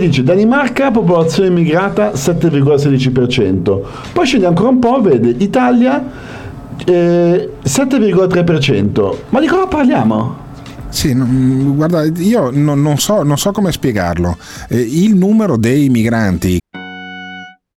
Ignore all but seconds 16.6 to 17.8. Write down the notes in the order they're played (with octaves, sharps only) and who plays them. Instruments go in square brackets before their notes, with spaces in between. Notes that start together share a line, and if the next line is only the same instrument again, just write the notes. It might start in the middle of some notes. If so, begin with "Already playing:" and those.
[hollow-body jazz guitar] F#2 [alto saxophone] F#5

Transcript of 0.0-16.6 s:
dice Danimarca, popolazione immigrata 7,16%. Poi scende ancora un po', vede Italia eh, 7,3%. Ma di cosa parliamo? Sì, guarda, io non, non so, non so come spiegarlo. Eh, il numero dei migranti